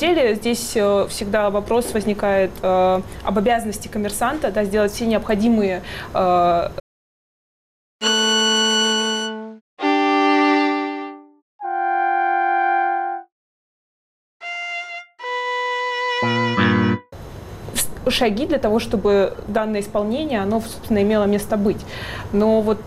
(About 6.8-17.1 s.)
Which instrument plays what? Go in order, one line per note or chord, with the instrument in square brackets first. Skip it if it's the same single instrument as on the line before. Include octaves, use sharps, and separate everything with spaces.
[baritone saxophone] A3 [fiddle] F#6
[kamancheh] D4 G4
[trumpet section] F4 F#5 G5
[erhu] F5
B4
[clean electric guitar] A#2
G2 A#2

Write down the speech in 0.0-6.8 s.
деле здесь э, всегда вопрос возникает об обязанности коммерсанта да, сделать все необходимые